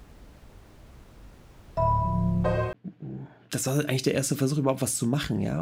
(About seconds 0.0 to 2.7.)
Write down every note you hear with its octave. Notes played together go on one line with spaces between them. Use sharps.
D1 A2 E5 B5
F3
A2 F#4 C5 D#5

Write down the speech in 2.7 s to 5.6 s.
das war eigentlich der erste Versuch, überhaupt was zu machen, ja.